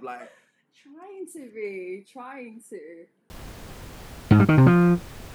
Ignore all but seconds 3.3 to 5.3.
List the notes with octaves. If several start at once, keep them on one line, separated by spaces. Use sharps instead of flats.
G#2
G3
D#3
C3
F3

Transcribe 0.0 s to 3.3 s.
Like, trying to be, trying to.